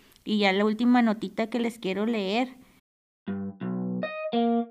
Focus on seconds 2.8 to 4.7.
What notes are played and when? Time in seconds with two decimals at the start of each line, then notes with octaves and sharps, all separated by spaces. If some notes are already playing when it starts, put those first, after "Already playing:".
3.28 G2
3.61 B1
4.03 D#5
4.33 A#3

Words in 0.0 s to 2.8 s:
y ya la última notita que les quiero leer,